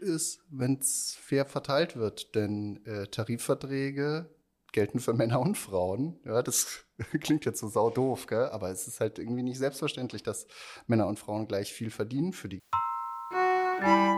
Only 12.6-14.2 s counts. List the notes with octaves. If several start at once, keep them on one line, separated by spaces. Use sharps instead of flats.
A#5 C6 E6
F#4
G3 E4 G#5 B5 A6